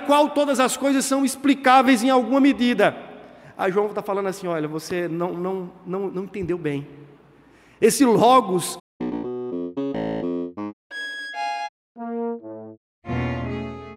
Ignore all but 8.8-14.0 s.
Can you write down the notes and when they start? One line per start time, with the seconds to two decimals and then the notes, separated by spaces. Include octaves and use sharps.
9.00 B1
9.11 A#1
9.23 B2
9.52 F2
9.76 C#3
9.94 A1
10.22 F2
10.57 G#2
10.93 G#6
11.34 F5 G#5
11.97 A#3
12.41 A2
13.05 E2 B2 G#3 A#3 C#4 F4
13.45 A3 G#4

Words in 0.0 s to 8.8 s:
qual todas as coisas são explicáveis em alguma medida. Aí João está falando assim: olha, você não, não, não, não entendeu bem. Esse logos